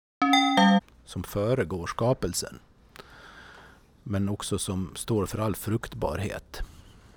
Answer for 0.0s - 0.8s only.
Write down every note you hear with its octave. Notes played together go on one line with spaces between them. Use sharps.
C#4
G5
G3 F5